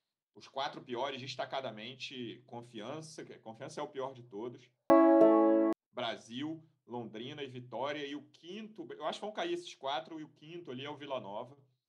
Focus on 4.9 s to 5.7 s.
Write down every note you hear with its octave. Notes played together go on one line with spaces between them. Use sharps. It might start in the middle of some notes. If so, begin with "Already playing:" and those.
Already playing: C#4 E4
A3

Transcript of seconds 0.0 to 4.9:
os quatro piores, destacadamente, Confiança, que Confiança é o pior de todos.